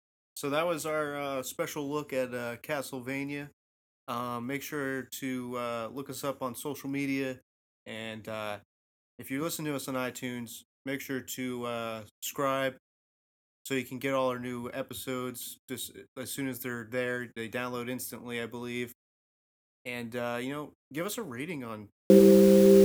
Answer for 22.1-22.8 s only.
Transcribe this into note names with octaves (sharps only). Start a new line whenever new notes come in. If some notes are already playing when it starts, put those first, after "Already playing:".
Already playing: G3 E4 G4 C5
C5
G4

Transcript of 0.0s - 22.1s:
So that was our uh, special look at uh, Castlevania. Um, make sure to uh, look us up on social media, and uh, if you listen to us on iTunes, make sure to uh, subscribe so you can get all our new episodes just as soon as they're there. They download instantly, I believe. And uh, you know, give us a rating on